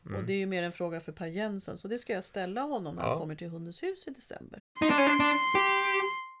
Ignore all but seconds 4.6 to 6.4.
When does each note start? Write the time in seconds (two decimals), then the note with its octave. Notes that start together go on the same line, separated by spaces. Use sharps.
4.82 D#4 C6
4.90 D4
4.98 C#4
5.07 D4
5.20 D4
5.55 G4